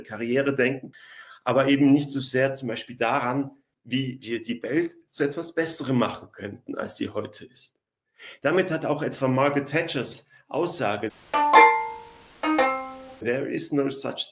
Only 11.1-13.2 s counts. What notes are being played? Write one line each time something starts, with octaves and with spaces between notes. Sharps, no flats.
D4
A#4 A5 C6
D#4
C4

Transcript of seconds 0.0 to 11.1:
Karriere denken, aber eben nicht so sehr zum Beispiel daran, wie wir die Welt zu etwas Besserem machen könnten, als sie heute ist. Damit hat auch etwa Margaret Thatchers Aussage,